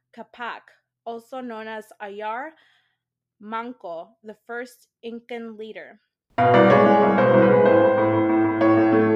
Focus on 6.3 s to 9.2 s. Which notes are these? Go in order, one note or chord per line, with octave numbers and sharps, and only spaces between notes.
B2 F5
C2 D5
G#3 C#5
G#3
C2
B2 C5
C2
B4
G#3
A2 C5
A2
A2
A2
A2
A2
A2 C#5
A2
A3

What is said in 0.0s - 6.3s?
Capac, also known as Ayar Manco, the first Incan leader,